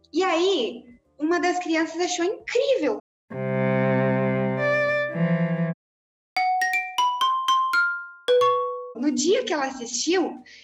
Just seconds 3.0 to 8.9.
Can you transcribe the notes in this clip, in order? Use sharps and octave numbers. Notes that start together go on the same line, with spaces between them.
C3 G3
D5
E3 F3
F#5
A#6
D7
B5
C6
C6
F6
B4
C#6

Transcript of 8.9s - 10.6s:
No dia que ela assistiu,